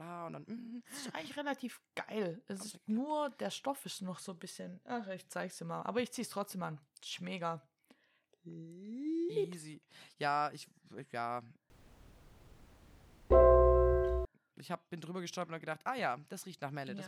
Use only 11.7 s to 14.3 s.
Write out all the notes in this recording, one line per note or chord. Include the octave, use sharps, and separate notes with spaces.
B1 F#4 C5 E5